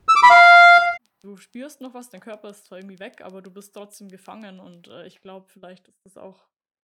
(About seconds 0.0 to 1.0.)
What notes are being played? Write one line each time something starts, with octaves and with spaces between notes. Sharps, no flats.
E6
D6
B5
F5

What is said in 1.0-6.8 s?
du spürst noch was, dein Körper ist zwar irgendwie weg, aber du bist trotzdem gefangen und äh, ich glaube, vielleicht ist das auch